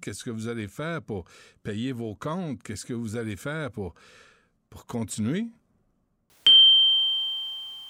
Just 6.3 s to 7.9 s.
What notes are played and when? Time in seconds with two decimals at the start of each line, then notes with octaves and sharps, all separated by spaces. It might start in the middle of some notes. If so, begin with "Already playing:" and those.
6.47 G7